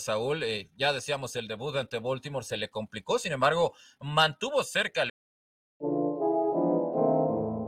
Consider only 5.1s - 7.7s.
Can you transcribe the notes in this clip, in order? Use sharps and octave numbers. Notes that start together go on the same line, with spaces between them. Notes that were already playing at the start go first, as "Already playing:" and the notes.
C#3 E3 D4 F4 A4
E4 G#4
E3 F3 G#3 B3 D4 D#4
C3 D#3 A3 A#3 C4 D4
E2 A2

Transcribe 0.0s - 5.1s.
Saúl? Eh, ya decíamos, el debut ante Baltimore se le complicó, sin embargo, mantuvo cerca al